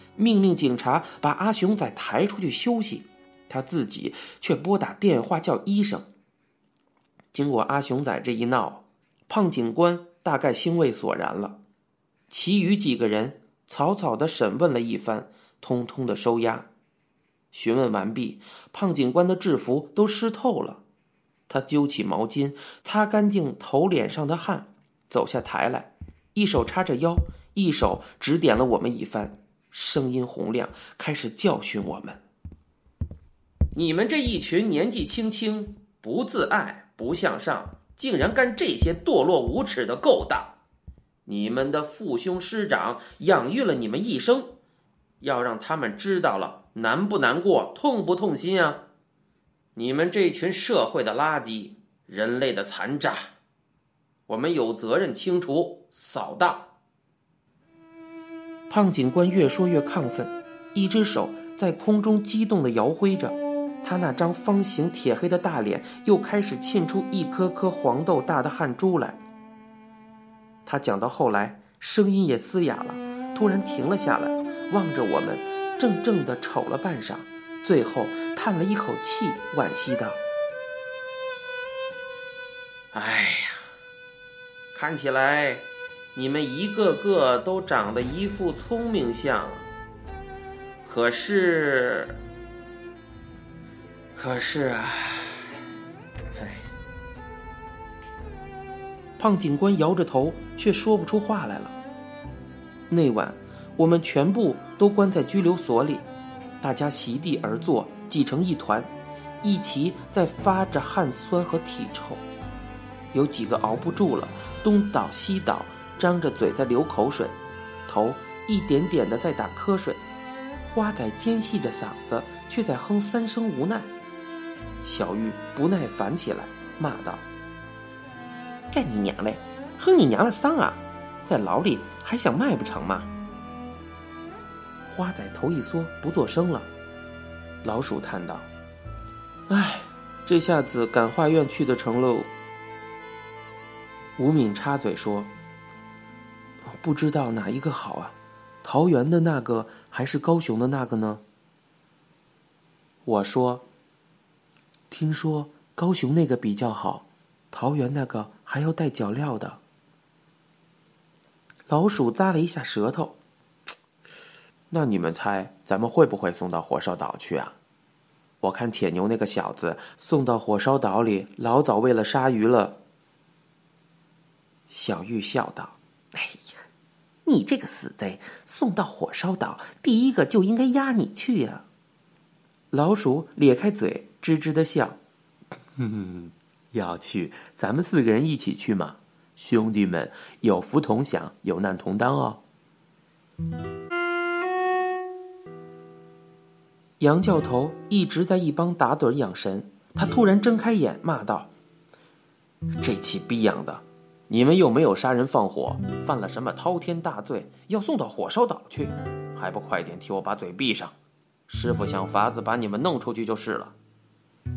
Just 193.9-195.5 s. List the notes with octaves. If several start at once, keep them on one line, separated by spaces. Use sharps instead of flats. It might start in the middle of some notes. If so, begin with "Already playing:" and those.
Already playing: F4
F#4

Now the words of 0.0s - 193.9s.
命令警察把阿雄仔抬出去休息，他自己却拨打电话叫医生。经过阿雄仔这一闹，胖警官大概兴味索然了，其余几个人草草的审问了一番，通通的收押。询问完毕，胖警官的制服都湿透了，他揪起毛巾擦干净头脸上的汗，走下台来，一手叉着腰，一手指点了我们一番，声音洪亮，开始教训我们：“你们这一群年纪轻轻、不自爱、不向上，竟然干这些堕落无耻的勾当！你们的父兄师长养育了你们一生，要让他们知道了。”难不难过，痛不痛心啊？你们这群社会的垃圾，人类的残渣，我们有责任清除扫荡。胖警官越说越亢奋，一只手在空中激动的摇挥着，他那张方形铁黑的大脸又开始沁出一颗颗黄豆大的汗珠来。他讲到后来，声音也嘶哑了，突然停了下来，望着我们。怔怔的瞅了半晌，最后叹了一口气，惋惜道：“哎呀，看起来你们一个个都长得一副聪明相，可是，可是啊，胖警官摇着头，却说不出话来了。那晚。我们全部都关在拘留所里，大家席地而坐，挤成一团，一齐在发着汗酸和体臭。有几个熬不住了，东倒西倒，张着嘴在流口水，头一点点的在打瞌睡。花仔尖细着嗓子，却在哼三声无奈。小玉不耐烦起来，骂道：“干你娘嘞！哼你娘的丧啊！在牢里还想卖不成吗？”花仔头一缩，不作声了。老鼠叹道：“唉，这下子感化院去的成喽。”吴敏插嘴说：“不知道哪一个好啊？桃园的那个还是高雄的那个呢？”我说：“听说高雄那个比较好，桃园那个还要带脚镣的。”老鼠咂了一下舌头。那你们猜咱们会不会送到火烧岛去啊？我看铁牛那个小子送到火烧岛里，老早喂了鲨鱼了。小玉笑道：“哎呀，你这个死贼，送到火烧岛，第一个就应该押你去呀！”老鼠咧开嘴，吱吱的笑：“哼哼，要去，咱们四个人一起去嘛，兄弟们有福同享，有难同当哦。”